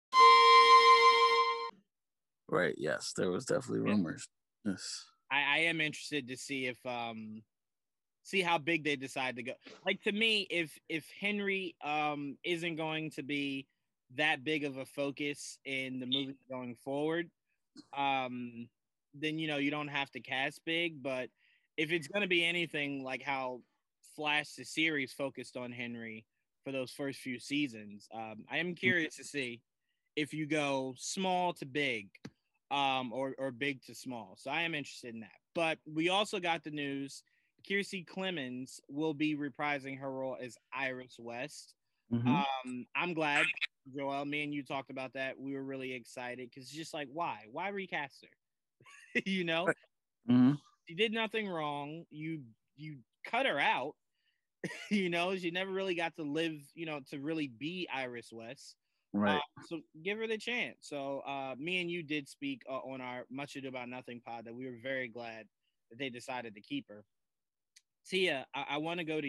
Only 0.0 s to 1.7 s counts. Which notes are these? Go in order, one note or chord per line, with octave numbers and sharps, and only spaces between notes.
A#4 C6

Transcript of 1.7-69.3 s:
Right, yes, there was definitely rumors. Yes. I, I am interested to see if um see how big they decide to go. Like to me, if if Henry um isn't going to be that big of a focus in the movie going forward, um then you know you don't have to cast big, but if it's going to be anything like how Flash the series focused on Henry for those first few seasons. Um, I am curious to see if you go small to big um, or, or big to small. So I am interested in that. But we also got the news Kiersey Clemons will be reprising her role as Iris West. Mm-hmm. Um, I'm glad, Joel. Me and you talked about that. We were really excited because it's just like, why? Why recast her? you know, mm-hmm. she did nothing wrong. You you cut her out. you know, she never really got to live, you know, to really be Iris West. Right. Uh, so give her the chance. So uh, me and you did speak uh, on our Much Ado About Nothing pod that we were very glad that they decided to keep her. Tia, I, I want to go to